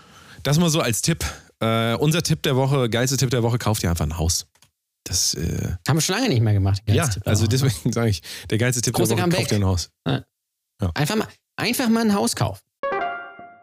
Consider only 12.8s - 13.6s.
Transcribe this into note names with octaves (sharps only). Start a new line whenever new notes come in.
C#5
G4
F5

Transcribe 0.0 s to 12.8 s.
das mal so als Tipp. Äh, unser Tipp der Woche, geilste Tipp der Woche, kauft ihr einfach ein Haus. Das, äh, Haben wir schon lange nicht mehr gemacht. ja, Tipp also Woche. deswegen sage ich, der geilste Tipp Große der Woche, kauft ihr ein Haus. Einfach mal, einfach mal ein Haus kaufen.